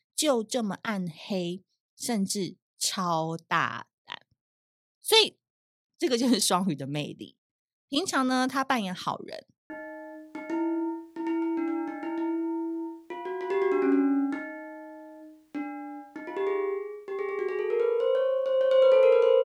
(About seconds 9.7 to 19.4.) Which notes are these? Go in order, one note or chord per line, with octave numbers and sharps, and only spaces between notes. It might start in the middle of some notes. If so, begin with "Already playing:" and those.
Already playing: D#4
D#4
E4
E4
E4
E4
D4
D4
D#4
E4
E4
F4
F#4
F4
G4
F#4
D4
C#4
D4
D#4
D4
D#4
F4
G4
G#4
G4
G#4
G#4
F#4
G#4
A4
A#4
B4
C5
C#5
C5
C#5
C5
B4
A4
A#4
B4
C5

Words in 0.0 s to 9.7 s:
就这么暗黑，甚至超大胆。所以这个就是 双鱼的魅力。平常呢，他扮演好人，